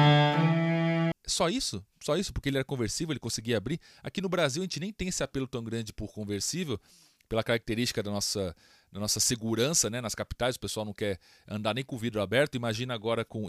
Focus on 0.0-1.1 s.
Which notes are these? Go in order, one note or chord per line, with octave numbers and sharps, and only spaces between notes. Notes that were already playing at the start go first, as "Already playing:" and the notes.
Already playing: D3
E3